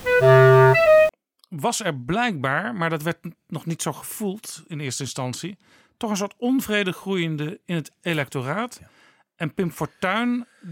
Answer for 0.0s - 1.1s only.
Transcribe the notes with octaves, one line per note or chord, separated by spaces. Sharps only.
B4
C3
E5
D#5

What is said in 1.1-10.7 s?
was er blijkbaar, maar dat werd nog niet zo gevoeld in eerste instantie, toch een soort onvrede groeiende in het electoraat. En Pim Fortuyn,